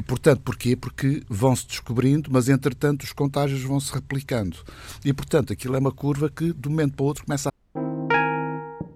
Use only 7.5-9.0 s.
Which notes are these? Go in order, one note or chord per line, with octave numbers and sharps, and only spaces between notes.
D#3 C4 E4
A#4 G#5